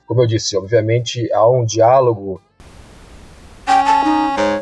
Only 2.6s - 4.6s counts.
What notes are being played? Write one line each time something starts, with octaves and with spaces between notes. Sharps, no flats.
C#4 G5
A5
D#4
G#2 C#5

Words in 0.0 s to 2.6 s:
Como eu disse, obviamente há um diálogo